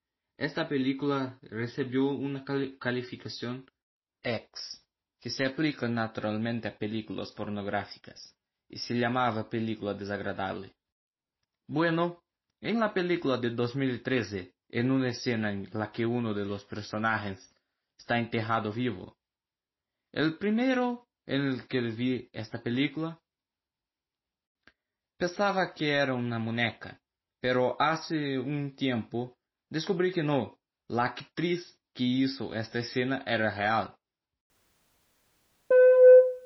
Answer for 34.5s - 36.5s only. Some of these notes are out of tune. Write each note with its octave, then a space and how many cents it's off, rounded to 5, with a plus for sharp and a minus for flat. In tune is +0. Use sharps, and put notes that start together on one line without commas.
B4 +45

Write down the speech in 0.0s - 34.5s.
Esta película recibió una calificación X, que se aplica naturalmente a películas pornográficas, y se llamaba película desagradable. Bueno, en la película de 2013, en una escena en la que uno de los personajes está enterrado vivo, el primero en el que vi esta película pensaba que era una muñeca, pero hace un tiempo descubrí que no, la actriz que hizo esta escena era real.